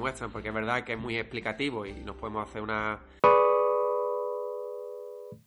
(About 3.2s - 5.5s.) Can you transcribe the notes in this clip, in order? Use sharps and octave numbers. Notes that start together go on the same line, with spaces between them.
G#4 B4 D5 B5 C#6 D#6